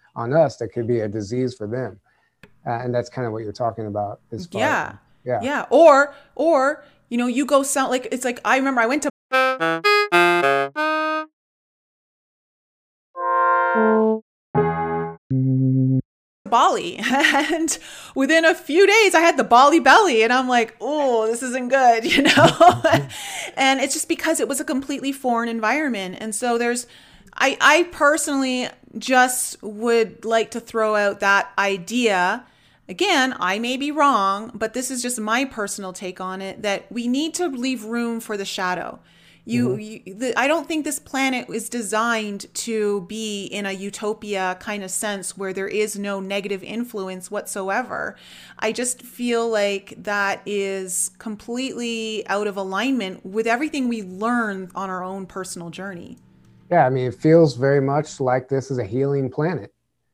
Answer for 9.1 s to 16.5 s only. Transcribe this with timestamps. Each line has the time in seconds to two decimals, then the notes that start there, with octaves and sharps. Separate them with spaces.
9.33 C4
9.60 E3
9.84 G#4
10.12 F3
10.42 C#3
10.77 D#4
13.18 F4 A#4 C5
13.76 A3
14.55 E2 G#4
15.31 C3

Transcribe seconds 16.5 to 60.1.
Bali and within a few days I had the Bali belly and I'm like, oh, this isn't good, you know? and it's just because it was a completely foreign environment. And so there's I I personally just would like to throw out that idea. Again, I may be wrong, but this is just my personal take on it that we need to leave room for the shadow. You, mm-hmm. you the, I don't think this planet is designed to be in a utopia kind of sense where there is no negative influence whatsoever. I just feel like that is completely out of alignment with everything we learn on our own personal journey. Yeah, I mean, it feels very much like this is a healing planet.